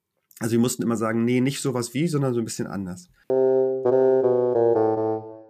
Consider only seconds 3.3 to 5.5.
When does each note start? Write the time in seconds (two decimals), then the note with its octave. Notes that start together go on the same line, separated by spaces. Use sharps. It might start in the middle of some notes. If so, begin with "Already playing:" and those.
Already playing: C3
3.85 B2
3.91 C3
4.23 B2
4.55 A#2
4.75 A2
4.97 A2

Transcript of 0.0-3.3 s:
Also wir mussten immer sagen, nee, nicht sowas wie, sondern so ein bisschen anders.